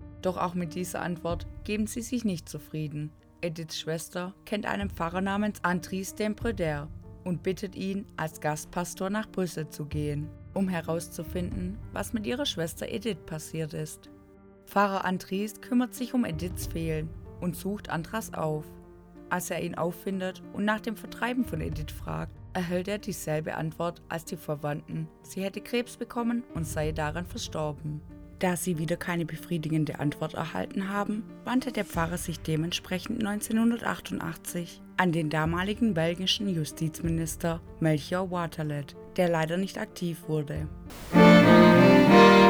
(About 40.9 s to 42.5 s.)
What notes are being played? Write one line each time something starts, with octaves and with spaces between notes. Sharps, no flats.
F3 A3 D4 A4
A#2 F3 A3 D#4
C3 G3 D4
D#3 G3 A#3 F4